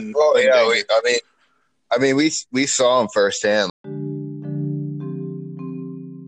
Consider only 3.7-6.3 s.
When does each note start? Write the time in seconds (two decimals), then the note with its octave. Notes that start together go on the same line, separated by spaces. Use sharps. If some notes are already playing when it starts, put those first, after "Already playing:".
3.84 D3 F3 G#3 D4 G4
4.42 D3 F3 G#3 D4 G4
5.00 F3 C4 G4
5.57 F3 C4 G4